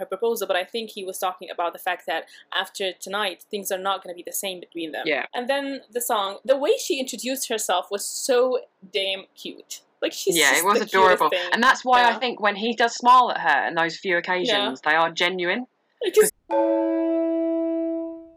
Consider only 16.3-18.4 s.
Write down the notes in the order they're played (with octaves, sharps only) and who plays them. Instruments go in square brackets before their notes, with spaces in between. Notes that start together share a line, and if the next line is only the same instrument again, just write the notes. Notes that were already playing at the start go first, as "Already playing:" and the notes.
[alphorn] E4 [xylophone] C#5 A5